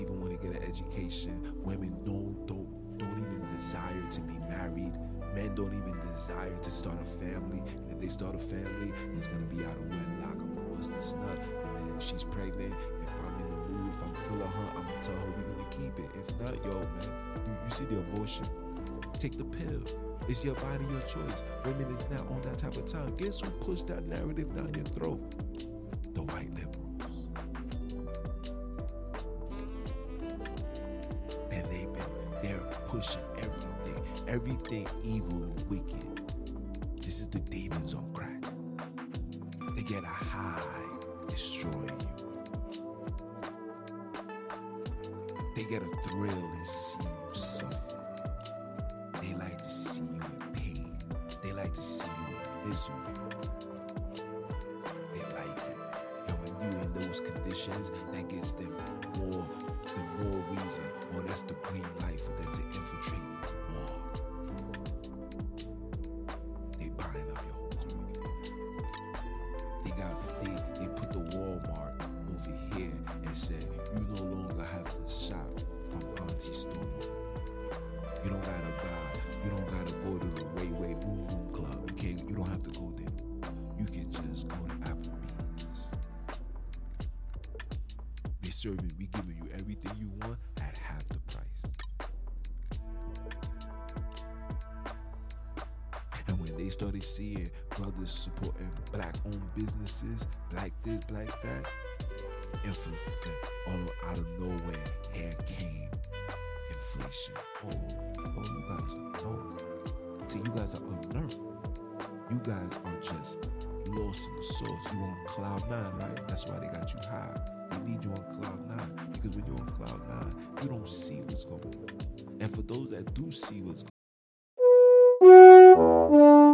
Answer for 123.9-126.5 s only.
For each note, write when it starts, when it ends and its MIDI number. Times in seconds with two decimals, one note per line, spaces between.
124.59 125.10 71
125.21 125.71 66
125.75 126.03 40
126.09 126.51 62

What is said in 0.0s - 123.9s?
even wanna get an education. Women don't don't don't even desire to be married. Men don't even desire to start a family. And if they start a family, it's gonna be out of wedlock. I'm gonna bust this nut. And then if she's pregnant, if I'm in the mood, if I'm feeling her, I'm gonna tell her we're gonna keep it. If not, yo, man, you, you see the abortion Take the pill. It's your body, your choice. Women is not on that type of time. Guess who pushed that narrative down your throat? The white liberals. And they've been, they're pushing everything, everything evil and wicked. This is the demons on crack. They get a high, what's